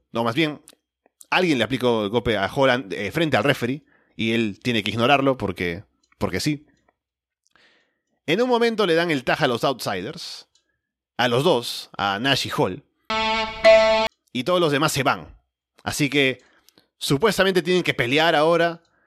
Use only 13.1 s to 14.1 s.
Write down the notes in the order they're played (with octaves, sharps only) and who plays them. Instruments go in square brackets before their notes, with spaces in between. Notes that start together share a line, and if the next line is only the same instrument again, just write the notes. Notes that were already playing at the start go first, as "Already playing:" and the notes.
Already playing: [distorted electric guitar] A3
[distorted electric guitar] A3 [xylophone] E5